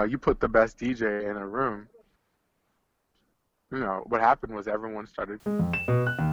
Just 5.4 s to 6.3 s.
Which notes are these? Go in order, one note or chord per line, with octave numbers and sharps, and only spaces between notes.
G#3
F2
E7
B2
F#6
D#2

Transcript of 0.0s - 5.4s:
you put the best DJ in a room. You know, what happened was everyone started